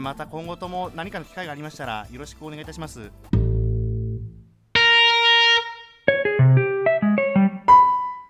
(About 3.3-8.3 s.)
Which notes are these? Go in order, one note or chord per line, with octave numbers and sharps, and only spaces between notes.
A1
A#4
C#5
G#4
C3
G4
E5
G#3
C#5
G3
B5